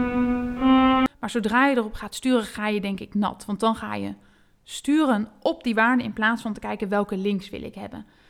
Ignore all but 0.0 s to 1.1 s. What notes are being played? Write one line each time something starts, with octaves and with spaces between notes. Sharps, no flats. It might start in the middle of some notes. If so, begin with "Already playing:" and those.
Already playing: B3
C4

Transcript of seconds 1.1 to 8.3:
Maar zodra je erop gaat sturen, ga je denk ik nat. Want dan ga je sturen op die waarde in plaats van te kijken welke links wil ik hebben.